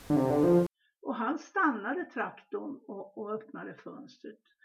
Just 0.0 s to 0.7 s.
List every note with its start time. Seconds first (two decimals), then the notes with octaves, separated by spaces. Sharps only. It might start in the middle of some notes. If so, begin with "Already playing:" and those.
0.10 D3
0.16 C3
0.30 D3
0.44 F3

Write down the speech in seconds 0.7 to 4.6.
Och han stannade traktorn och, och öppnade fönstret.